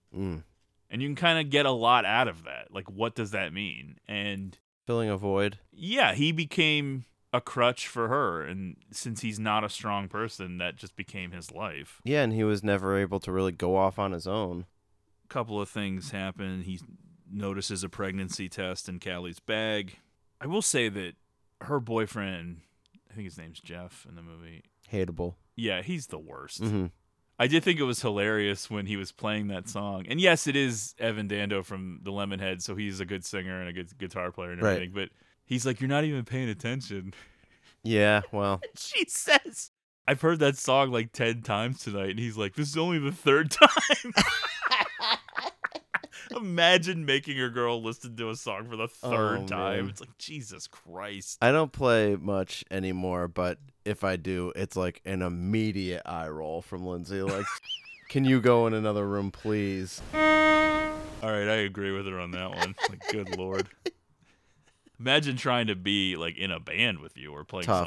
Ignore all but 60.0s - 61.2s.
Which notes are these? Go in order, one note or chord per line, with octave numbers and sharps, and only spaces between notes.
D#4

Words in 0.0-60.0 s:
Mm. And you can kind of get a lot out of that. Like what does that mean? And filling a void. yeah, he became a crutch for her, and since he's not a strong person, that just became his life. Yeah, and he was never able to really go off on his own. A couple of things happen. He notices a pregnancy test in Callie's bag. I will say that her boyfriend, I think his name's Jeff in the movie. Hateable. Yeah, he's the worst. hmm I did think it was hilarious when he was playing that song. And yes, it is Evan Dando from the Lemonhead, so he's a good singer and a good guitar player and Right. everything. But he's like, You're not even paying attention. Yeah, well, she says, I've heard that song like 10 times tonight. And he's like, This is only the third time. Imagine making your girl listen to a song for the third Oh, time. man. It's like, Jesus Christ. I don't play much anymore, but if I do, it's like an immediate eye roll from Lindsay. Like, can you go in another room, please?